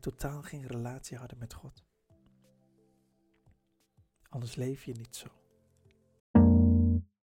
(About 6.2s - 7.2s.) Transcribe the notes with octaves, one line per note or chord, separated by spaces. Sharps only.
F2 G#3 A#3 D4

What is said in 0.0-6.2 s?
totaal geen relatie hadden met God. Anders leef je niet zo.